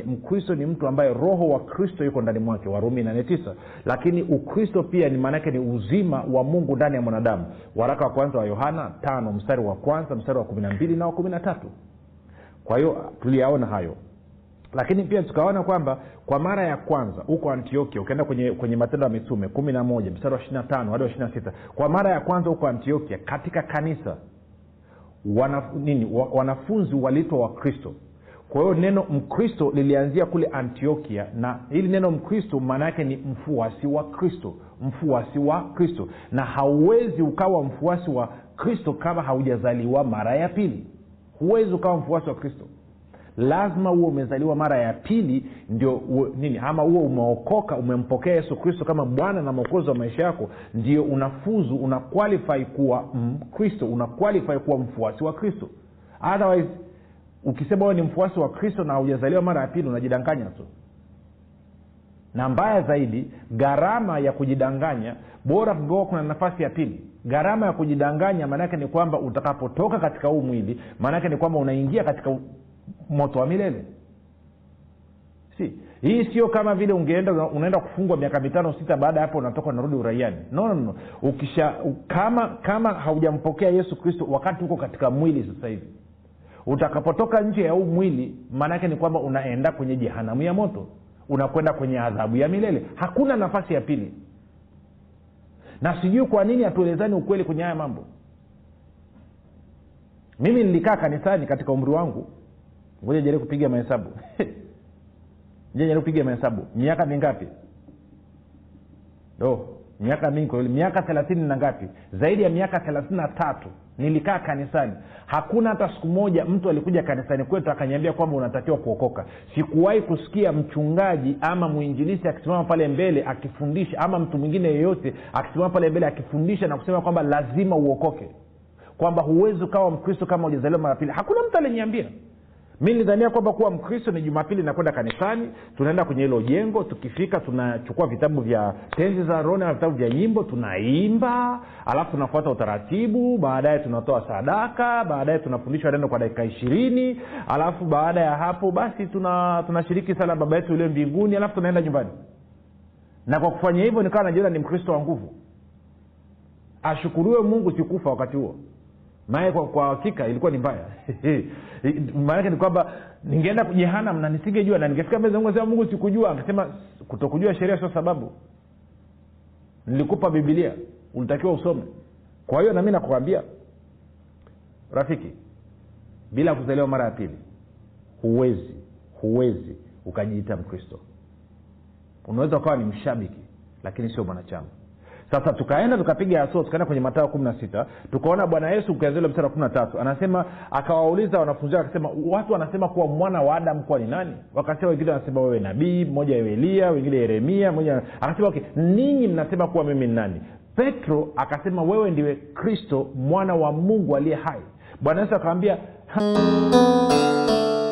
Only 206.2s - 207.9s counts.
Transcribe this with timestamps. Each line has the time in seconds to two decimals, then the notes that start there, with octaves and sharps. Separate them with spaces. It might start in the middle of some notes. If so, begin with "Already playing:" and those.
Already playing: G#3
206.35 F2
206.72 B3
207.10 D3 F5
207.48 A3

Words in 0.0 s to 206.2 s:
Mkristo ni mtu ambaye roho wa kristo yuko ndani mwake warumi nane tisa. Lakini ukristo pia ni maanaake ni uzima wa mungu ndani ya mwanadamu. Waraka wa kwanza wa yohana tano mstari wa kwanza mstari wa kumi na mbili na wa kumi na tatu. Kwa hiyo tuliyaona hayo lakini pia tukaona kwamba kwa mara ya kwanza huko antiokia ukienda kwenye kwenye matendo ya mitume kumi na moja mstari wa ishiri tano hadi wa ishiri sita kwa mara ya kwanza huko antiokia katika kanisa wana, nini wa, wanafunzi waliitwa wakristo. Kwa hiyo neno mkristo lilianzia kule antiokia na hili neno mkristo maana yake ni mfuasi wa kristo mfuasi wa kristo. Na hauwezi ukawa mfuasi wa kristo kama haujazaliwa mara ya pili. Huwezi ukawa mfuasi wa kristo lazima huo umezaliwa mara ya pili ndio u, nini ama huo umeokoka umempokea yesu kristo kama bwana na mwokozi wa maisha yako ndio unafuzu una kuwa mkristo mm, qualify kuwa mfuasi wa kristo. Otherwise ukisema wewe ni mfuasi wa kristo na haujazaliwa mara ya pili unajidanganya tu. Na mbaya zaidi gharama ya kujidanganya bora kugoa kuna nafasi ya pili. Gharama ya kujidanganya maanaake ni kwamba utakapotoka katika huu mwili maanaake ni kwamba unaingia katika moto wa milele. Si. Hii sio kama vile ungeenda unaenda kufungwa miaka mitano sita baada ya hapo unatoka unarudi uraiani. No, no, no. ukisha kama kama haujampokea yesu kristo wakati huko katika mwili sasa hivi utakapotoka nje ya huu mwili maanaake ni kwamba unaenda kwenye jehanamu ya moto. Unakwenda kwenye adhabu ya milele. Hakuna nafasi ya pili. Na sijui kwa nini hatuelezani ukweli kwenye haya mambo. Mimi nilikaa kanisani katika umri wangu ngoja jaribu kupiga mahesabu. Jaribu kupiga mahesabu. Miaka mingapi? Do miaka mingi kwa miaka thelathini na ngapi? Zaidi ya miaka thelathini na tatu. Nilikaa kanisani. Hakuna hata siku moja mtu alikuja kanisani kwetu akanyambia kwamba unatakiwa kuokoka. Sikuwahi kusikia mchungaji ama mwinjilisi akisimama pale mbele akifundisha ama mtu mwingine yeyote akisimama pale mbele akifundisha na kusema kwamba lazima uokoke. Kwamba huwezi ukawa mkristo kama ujazaliwa mara pili. Hakuna mtu aliniambia mi nilidhania kwamba kuwa mkristo ni jumapili nakwenda kanisani tunaenda kwenye hilo jengo tukifika tunachukua vitabu vya tenzi za roni na vitabu vya nyimbo tunaimba alafu tunafuata utaratibu baadaye tunatoa sadaka baadaye tunafundishwa neno kwa dakika ishirini alafu baada ya hapo basi tuna tunashiriki sala baba yetu ulio mbinguni alafu tunaenda nyumbani. Na kwa kufanya hivyo nikawa najiona ni mkristo wa nguvu. Ashukuriwe mungu sikufa wakati huo. Naye kwa, kwa hakika ilikuwa ni mbaya maanake ni kwamba ningeenda jehanam na nisingejua na ningefika mbele za mungu sema mungu sikujua. Akasema kutokujua sheria sio sababu. Nilikupa bibilia ulitakiwa usome. Kwa hiyo nami nakuambia rafiki bila kuzaliwa mara ya pili huwezi huwezi ukajiita mkristo. Unaweza ukawa ni mshabiki lakini sio mwanachama sasa tukaenda tukapiga hatua tukaenda kwenye matayo kumi na sita tukaona bwana yesu ukianzia mstari wa kumi na tatu anasema akawauliza wanafunzi wake akasema watu wanasema kuwa mwana wa adamu kuwa ni nani? Wakasema wengine wanasema wewe nabii mmoja wewe elia wengine yeremia mmoja akasema okay ninyi mnasema kuwa mimi ni nani? Petro akasema wewe ndiwe kristo mwana wa mungu aliye hai. Bwana yesu akawambia